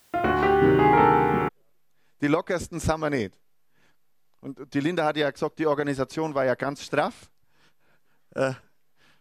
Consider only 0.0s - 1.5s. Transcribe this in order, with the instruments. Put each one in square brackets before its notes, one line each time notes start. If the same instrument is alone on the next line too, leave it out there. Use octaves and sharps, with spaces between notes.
[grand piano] F4
[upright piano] D2 [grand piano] F#4
[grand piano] G4
[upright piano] C3 D#3 F#3
[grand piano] G#4
A#4
[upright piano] D2 [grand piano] A4
[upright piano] F#3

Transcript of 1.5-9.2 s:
Die lockersten sind wir nicht. Und die Linda hat ja gesagt, die Organisation war ja ganz straff. Äh,